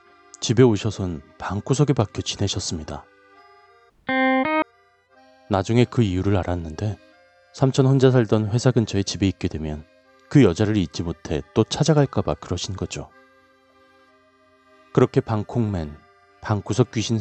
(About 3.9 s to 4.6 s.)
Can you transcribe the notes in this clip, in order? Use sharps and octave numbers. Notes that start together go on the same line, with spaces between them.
C4
D#4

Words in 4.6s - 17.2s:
나중에 그 이유를 알았는데 삼촌 혼자 살던 회사 근처에 집에 있게 되면 그 여자를 잊지 못해 또 찾아갈까봐 그러신 거죠. 그렇게 방콕맨, 방구석 귀신